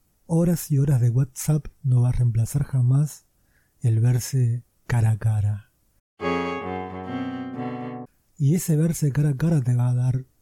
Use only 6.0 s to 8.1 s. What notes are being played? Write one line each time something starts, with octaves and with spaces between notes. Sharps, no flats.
F2 G#4 C#5
F#2
B2 C4
B2 D3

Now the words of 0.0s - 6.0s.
Horas y horas de WhatsApp no va a reemplazar jamás el verse cara a cara.